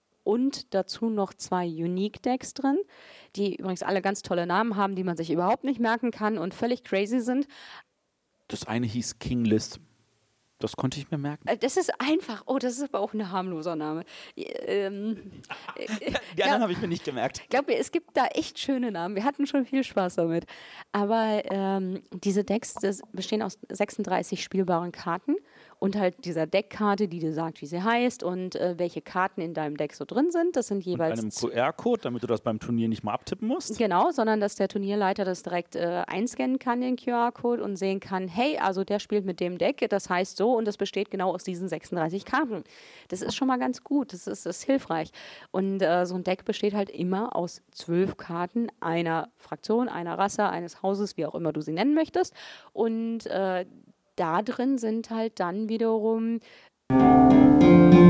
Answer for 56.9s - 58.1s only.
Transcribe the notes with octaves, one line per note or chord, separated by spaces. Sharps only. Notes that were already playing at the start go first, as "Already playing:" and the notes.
Already playing: C3 C4
D2
D2
F3
F3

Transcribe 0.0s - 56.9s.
Und dazu noch zwei Unique-Decks drin, die übrigens alle ganz tolle Namen haben, die man sich überhaupt nicht merken kann und völlig crazy sind. Das eine hieß King List. Das konnte ich mir merken. Äh, Das ist einfach, oh, das ist aber auch ein harmloser Name. Ähm, Die anderen habe ich mir nicht gemerkt. Ich glaube, es gibt da echt schöne Namen. Wir hatten schon viel Spaß damit. Aber ähm, diese Decks bestehen aus 36 spielbaren Karten und halt dieser Deckkarte, die dir sagt, wie sie heißt und äh, welche Karten in deinem Deck so drin sind. Das sind Mit jeweils einem QR-Code, damit du das beim Turnier nicht mal abtippen musst. Genau, sondern dass der Turnierleiter das direkt äh, einscannen kann, den QR-Code, und sehen kann, hey, also der spielt mit dem Deck, das heißt so und das besteht genau aus diesen 36 Karten. Das ist schon mal ganz gut, das ist, das ist hilfreich. Und äh, so ein Deck besteht halt immer aus zwölf Karten einer Fraktion, einer Rasse, eines Hauses, wie auch immer du sie nennen möchtest. Und äh, da drin sind halt dann wiederum